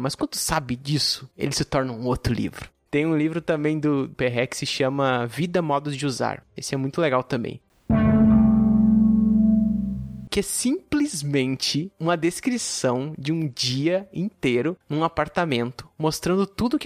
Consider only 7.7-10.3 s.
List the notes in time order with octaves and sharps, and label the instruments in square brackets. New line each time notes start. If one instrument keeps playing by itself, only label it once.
[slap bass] F#1 G2 D3 [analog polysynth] A3
[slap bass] F#1 F2
C2